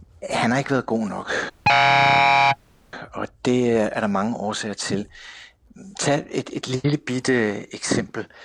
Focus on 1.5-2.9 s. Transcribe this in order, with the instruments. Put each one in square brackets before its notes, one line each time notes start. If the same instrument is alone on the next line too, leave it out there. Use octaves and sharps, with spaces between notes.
[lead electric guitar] F5 G#5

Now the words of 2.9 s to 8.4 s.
og det er der mange årsager til. Tag et, et lille bitte eksempel.